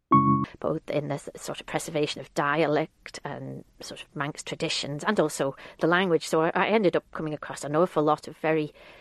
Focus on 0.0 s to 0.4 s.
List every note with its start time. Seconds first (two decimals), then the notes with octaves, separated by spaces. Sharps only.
0.11 F#2 C#3 G#3 C#4 E4 C#6